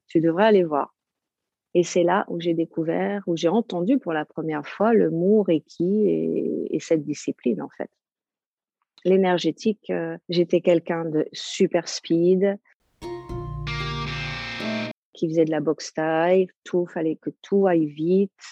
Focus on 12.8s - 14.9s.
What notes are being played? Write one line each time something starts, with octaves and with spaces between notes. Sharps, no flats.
C3 F4 A#5 C#6
A#1 D3 F4
A#3
G4
A#2 C4
G3 A3 D#4 A4